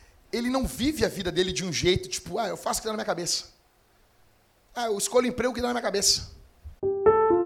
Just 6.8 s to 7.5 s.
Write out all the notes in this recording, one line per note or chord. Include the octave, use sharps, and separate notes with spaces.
G4
A4
F4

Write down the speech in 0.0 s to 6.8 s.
ele não vive a vida dele de um jeito tipo, ah, eu faço o que dá na minha cabeça. Ah, eu escolho o emprego que dá na minha cabeça.